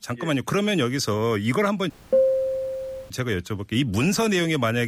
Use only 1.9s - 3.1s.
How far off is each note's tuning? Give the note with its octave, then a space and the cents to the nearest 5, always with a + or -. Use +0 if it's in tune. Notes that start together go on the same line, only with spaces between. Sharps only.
C5 +15